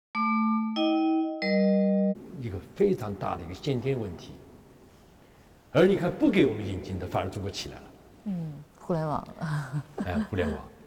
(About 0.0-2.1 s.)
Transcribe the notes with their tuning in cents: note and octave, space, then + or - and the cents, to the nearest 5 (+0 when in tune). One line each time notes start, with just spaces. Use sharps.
A3 +0 D6 +30
E4 -40 D#5 +0 G5 -20
G3 -15 A#4 +25 D#5 -20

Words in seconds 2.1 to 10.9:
一个非常大的一个先天问题，而你看不给我们引进的，反而中国起来了。嗯，互联网。哎，互联网，